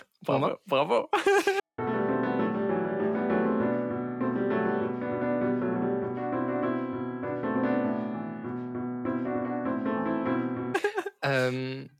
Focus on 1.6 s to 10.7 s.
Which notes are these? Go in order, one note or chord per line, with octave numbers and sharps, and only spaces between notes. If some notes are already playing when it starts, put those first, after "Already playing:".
B2 F#4 A4
A3
G3 B3
B2 A3 C4
G3 B3
A2 F#3 A3
G3
E3 F#3
G3
A2 G3
G3 B3
E3 F#3 A3
A3 C4
B2 B3 D4
B2
B2 A3 C4
G3
B2 F#3 A3
G3 B3
B2
B3 D4
B2
B3 D4
B2 G3 B3
F#3 A3
B2 F#3
G3
B2
D4 F#4
B2 C4 E4
D4 F#4
B2 C4 E4
B2
B2 B3 D4
A3 C4
B2 C4
B3 D4
A2
E3
B2
B2
B2 C4 E4
D4 F#4
B2
D4 F#4
A2 C4 E4
A3 C4
E3
C4 E4
B2 C4 E4
B2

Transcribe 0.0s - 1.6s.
pour moi. Bravo, bravo.